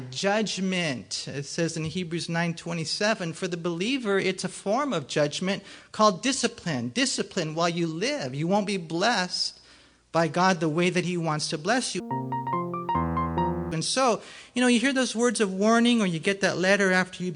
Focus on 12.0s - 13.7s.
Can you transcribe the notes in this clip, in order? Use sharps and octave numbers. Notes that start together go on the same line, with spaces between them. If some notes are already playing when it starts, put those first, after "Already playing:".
Already playing: A#3
C3 A#5
A#5
A#5
F3 C6
D6
A#5
E2 C6
C6
F3 A#5